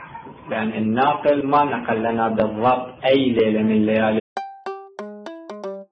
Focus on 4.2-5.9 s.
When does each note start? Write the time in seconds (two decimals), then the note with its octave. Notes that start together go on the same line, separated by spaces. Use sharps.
4.37 G5
4.66 G4
4.99 G#3
5.26 E4
5.50 G#3
5.64 G3